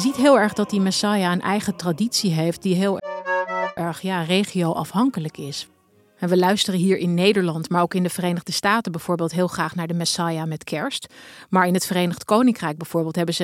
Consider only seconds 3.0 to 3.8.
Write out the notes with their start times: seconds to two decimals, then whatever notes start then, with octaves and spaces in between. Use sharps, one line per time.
3.03 F#3 D5
3.24 F#3 C#5
3.47 F#3 E5
3.62 D5